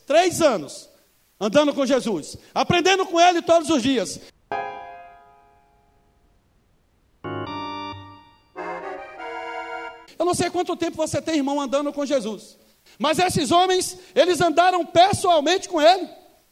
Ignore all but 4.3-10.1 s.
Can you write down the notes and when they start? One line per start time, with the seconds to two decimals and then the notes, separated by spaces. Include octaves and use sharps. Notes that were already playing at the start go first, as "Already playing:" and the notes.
4.52 G#4 C5 F5 G5 G#5 B5
7.24 G#2 D#3 C#4 F4 F#4
7.47 G2 D4 A#5 D6
8.56 F3 D#4 F4 F#4 G#4 C5
8.81 D4 F#4 G4 C#5 D#5
8.97 D#5 G5
9.18 E4 A#4 F5 F#5 F6